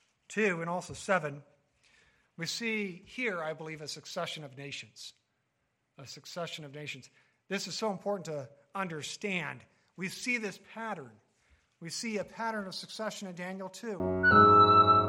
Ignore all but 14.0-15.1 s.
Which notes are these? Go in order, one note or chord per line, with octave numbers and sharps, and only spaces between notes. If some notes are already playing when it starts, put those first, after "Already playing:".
Already playing: F#2
F#6
G#2 E6